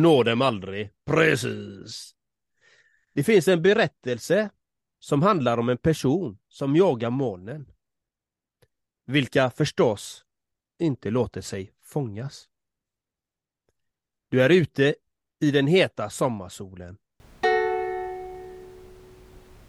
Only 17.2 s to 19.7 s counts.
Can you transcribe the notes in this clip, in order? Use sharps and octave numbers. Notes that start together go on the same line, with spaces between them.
F#4 A4 A5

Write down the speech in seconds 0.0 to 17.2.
når dem aldrig. Precis. Det finns en berättelse som handlar om en person som jagar molnen. Vilka förstås inte låter sig fångas. Du är ute i den heta sommarsolen